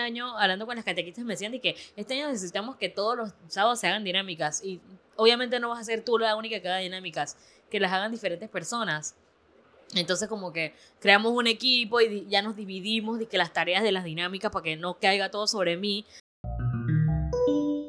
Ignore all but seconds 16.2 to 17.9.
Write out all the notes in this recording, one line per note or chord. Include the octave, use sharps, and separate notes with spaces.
A#1
B2
A#2
D#3
C2
B4
D4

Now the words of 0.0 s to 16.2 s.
año, hablando con las catequistas, me decían de que este año necesitamos que todos los sábados se hagan dinámicas, y obviamente no vas a ser tú la única que haga dinámicas, que las hagan diferentes personas. Entonces como que creamos un equipo y ya nos dividimos de que las tareas de las dinámicas para que no caiga todo sobre mí.